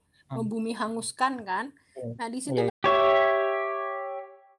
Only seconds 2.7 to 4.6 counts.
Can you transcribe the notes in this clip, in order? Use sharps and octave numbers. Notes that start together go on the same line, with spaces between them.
G4 C#5 E5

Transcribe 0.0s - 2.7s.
Hmm. Membumi hanguskan kan. Iya. Nah, di situ Iya, iya.